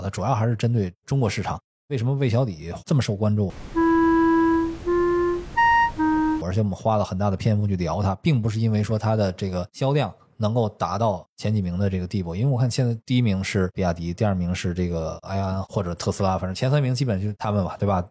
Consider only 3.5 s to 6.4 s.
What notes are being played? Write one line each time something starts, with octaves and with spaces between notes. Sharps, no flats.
E4
F4
A#5
D#4